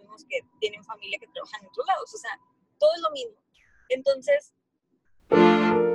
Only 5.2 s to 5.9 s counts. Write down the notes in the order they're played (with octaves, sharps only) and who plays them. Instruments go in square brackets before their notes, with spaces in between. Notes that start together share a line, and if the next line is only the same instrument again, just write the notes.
[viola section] F3 A3 D4 F4 [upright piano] A4
[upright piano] A#4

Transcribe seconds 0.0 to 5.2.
mismos que tienen familia que trabajan en otros lados, o sea, todo es lo mismo. Entonces,